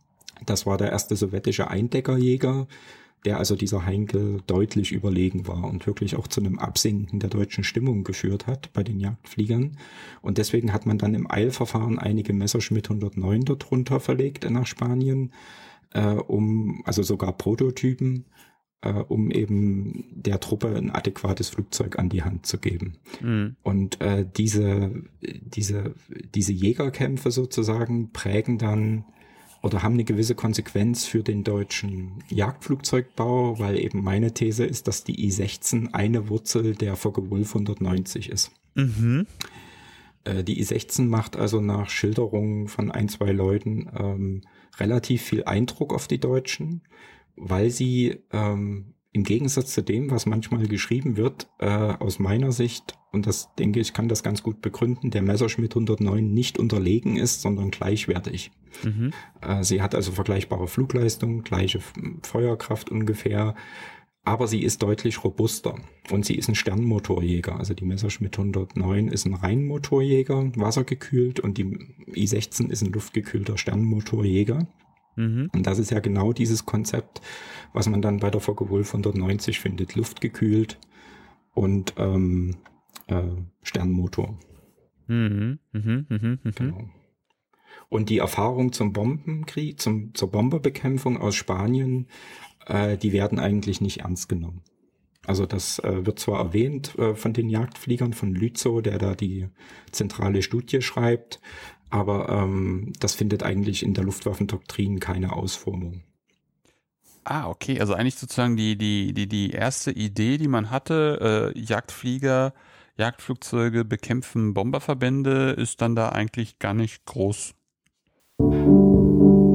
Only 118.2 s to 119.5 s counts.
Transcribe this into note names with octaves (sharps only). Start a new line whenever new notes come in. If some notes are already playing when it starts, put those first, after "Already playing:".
D2
D3 G3
D2
D3 G3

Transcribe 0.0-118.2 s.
Das war der erste sowjetische Eindeckerjäger, der also dieser Heinkel deutlich überlegen war und wirklich auch zu einem Absinken der deutschen Stimmung geführt hat bei den Jagdfliegern. Und deswegen hat man dann im Eilverfahren einige Messerschmitt 109 darunter verlegt nach Spanien, äh, um, also sogar Prototypen, äh, um eben der Truppe ein adäquates Flugzeug an die Hand zu geben. Mhm. Und äh, diese, diese, diese Jägerkämpfe sozusagen prägen dann oder haben eine gewisse Konsequenz für den deutschen Jagdflugzeugbau, weil eben meine These ist, dass die I-16 eine Wurzel der Focke-Wulf 190 ist. Mhm. Äh, die I-16 macht also nach Schilderungen von ein, zwei Leuten ähm, relativ viel Eindruck auf die Deutschen, weil sie ähm, im Gegensatz zu dem, was manchmal geschrieben wird, äh, aus meiner Sicht, und das denke ich, kann das ganz gut begründen, der Messerschmitt 109 nicht unterlegen ist, sondern gleichwertig. Mhm. Äh, sie hat also vergleichbare Flugleistung, gleiche Feuerkraft ungefähr, aber sie ist deutlich robuster und sie ist ein Sternmotorjäger. Also die Messerschmitt 109 ist ein Reinmotorjäger, wassergekühlt und die I-16 ist ein luftgekühlter Sternmotorjäger. Mhm. Und das ist ja genau dieses Konzept, was man dann bei der Focke Wolf 190 findet. Luftgekühlt und ähm, äh, Sternmotor. Mhm. Mhm. Mhm. mhm. Genau. Und die Erfahrung zum Bombenkrieg, zum, zur Bomberbekämpfung aus Spanien, äh, die werden eigentlich nicht ernst genommen. Also das äh, wird zwar erwähnt äh, von den Jagdfliegern von Lützow, der da die zentrale Studie schreibt, aber ähm, das findet eigentlich in der Luftwaffendoktrin keine Ausformung. Ah, okay. Also eigentlich sozusagen die, die, die, die erste Idee, die man hatte, äh, Jagdflieger, Jagdflugzeuge bekämpfen Bomberverbände, ist dann da eigentlich gar nicht groß.